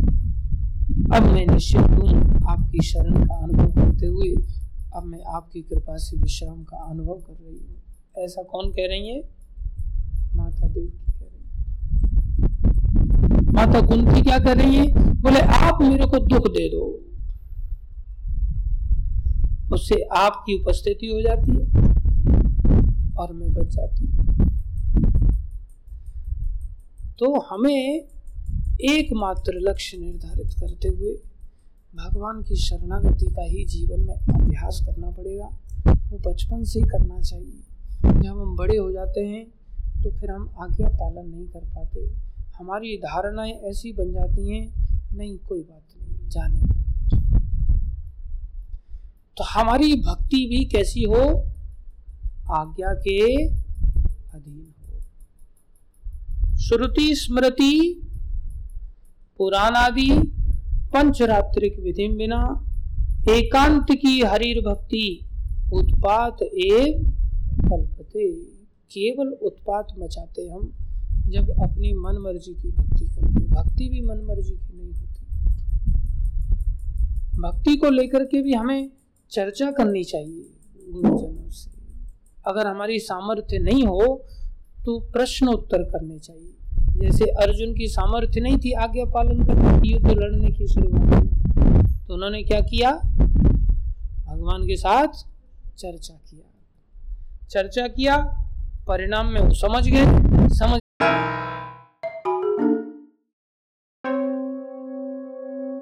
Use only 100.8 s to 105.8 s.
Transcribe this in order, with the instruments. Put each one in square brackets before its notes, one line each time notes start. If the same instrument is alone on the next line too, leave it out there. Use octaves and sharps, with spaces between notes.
[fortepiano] B1 E3 A#4 E5 G#5
[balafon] E5
F#4 G#5 B5
G#4
A#3 D4 D#4 A4
[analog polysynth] C4 C#5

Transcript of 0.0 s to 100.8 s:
अब मैं निश्चित हूँ, आपकी शरण का अनुभव करते हुए, अब मैं आपकी कृपा से विश्राम का अनुभव कर रही हूँ। ऐसा कौन कह रही है? माता देव की कह रही है। माता कुंती क्या कर रही है? बोले, आप मेरे को दुख दे दो। उससे आपकी उपस्थिति हो जाती है और मैं बच जाती हूँ। तो हमें एकमात्र लक्ष्य निर्धारित करते हुए भगवान की शरणागति का ही जीवन में अभ्यास करना पड़ेगा। वो बचपन से ही करना चाहिए। जब हम बड़े हो जाते हैं तो फिर हम आज्ञा पालन नहीं कर पाते। हमारी धारणाएँ ऐसी बन जाती हैं, नहीं, कोई बात नहीं, जाने तो हमारी भक्ति भी कैसी हो? आज्ञा के अधीन हो। श्रुति स्मृति पुराण आदि पंचरात्रिक विधि बिना एकांत की हरिर भक्ति उत्पात एव कल्पते। केवल उत्पात मचाते हम जब अपनी मन मर्ज़ी की भक्ति करते। भक्ति भी मन मर्ज़ी की नहीं होती। भक्ति को लेकर के भी हमें चर्चा करनी चाहिए गुरुजनों से। अगर हमारी सामर्थ्य नहीं हो तो प्रश्न उत्तर करने चाहिए। जैसे अर्जुन की सामर्थ्य नहीं थी आज्ञा पालन करने की, युद्ध लड़ने की शुरुआत में। तो उन्होंने क्या किया? भगवान के साथ चर्चा किया। चर्चा किया, परिणाम में वो समझ गए। समझ